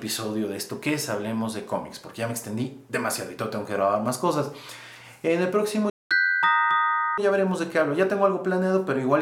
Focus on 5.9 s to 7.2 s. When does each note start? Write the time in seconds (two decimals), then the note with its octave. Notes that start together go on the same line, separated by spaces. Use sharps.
6.11 F#6 G6 B6
6.43 A#5 D#6 A#6
6.71 D#6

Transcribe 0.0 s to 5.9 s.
episodio de esto que es Hablemos de cómics, porque ya me extendí demasiado y todo tengo que grabar más cosas. En el próximo